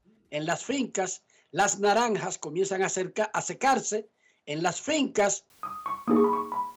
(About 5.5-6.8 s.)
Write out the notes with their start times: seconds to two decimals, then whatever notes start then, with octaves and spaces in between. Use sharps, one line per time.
5.63 D#6
5.86 C#6
6.08 A#3 D#4 G#4 D#6
6.16 C#6
6.24 B5
6.33 C#6
6.52 B5